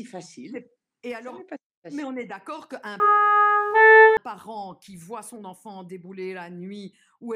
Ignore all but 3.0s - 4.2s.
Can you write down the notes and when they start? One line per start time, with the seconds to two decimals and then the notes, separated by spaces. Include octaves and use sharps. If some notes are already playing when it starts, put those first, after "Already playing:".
Already playing: G#4
3.74 A4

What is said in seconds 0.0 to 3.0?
facile. Et alors Mais on est d'accord qu'un